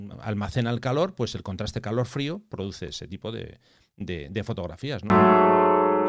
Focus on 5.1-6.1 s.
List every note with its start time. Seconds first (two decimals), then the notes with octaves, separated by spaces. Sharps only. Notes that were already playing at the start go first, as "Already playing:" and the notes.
Already playing: G#2 F#3 A3